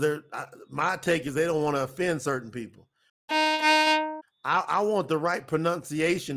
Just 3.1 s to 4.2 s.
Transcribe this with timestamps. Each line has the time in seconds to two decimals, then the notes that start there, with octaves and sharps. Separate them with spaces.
3.31 D#4
3.62 D#4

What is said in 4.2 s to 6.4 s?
I, I want the right pronunciation